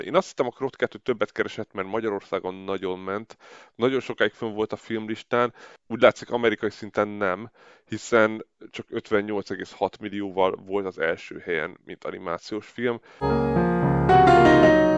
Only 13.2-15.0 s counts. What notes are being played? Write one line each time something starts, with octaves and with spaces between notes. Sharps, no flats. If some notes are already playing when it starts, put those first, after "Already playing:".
Already playing: C#2 C#3 F#3 G#4 A#4 G#5 A#5
A#3
F3
C#2
C3 F#4 F#5
F4 F5
A#3
D#4 D#5
F#3 D#4 D#5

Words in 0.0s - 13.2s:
Én azt hittem a Krot 2 többet keresett, mert Magyarországon nagyon ment. Nagyon sokáig fönn volt a filmlistán. Úgy látszik amerikai szinten nem, hiszen csak 58,6 millióval volt az első helyen, mint animációs film.